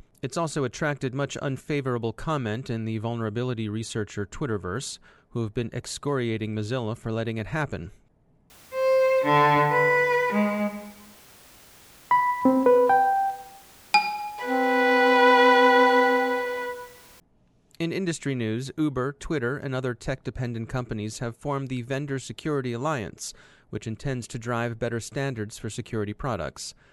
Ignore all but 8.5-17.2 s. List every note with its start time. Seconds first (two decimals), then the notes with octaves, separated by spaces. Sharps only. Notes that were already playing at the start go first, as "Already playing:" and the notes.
8.74 C5
9.24 D3
9.72 B4
10.32 G#3
12.11 B5
12.45 C4
12.66 B4
12.89 G5
13.94 G#5
14.45 C4 B4